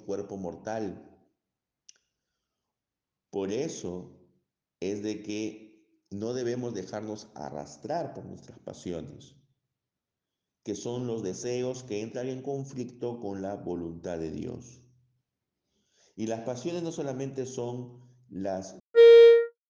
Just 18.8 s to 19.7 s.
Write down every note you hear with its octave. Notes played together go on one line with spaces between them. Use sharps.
A#4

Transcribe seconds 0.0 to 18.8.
cuerpo mortal. Por eso es de que no debemos dejarnos arrastrar por nuestras pasiones que son los deseos que entran en conflicto con la voluntad de Dios. Y las pasiones no solamente son las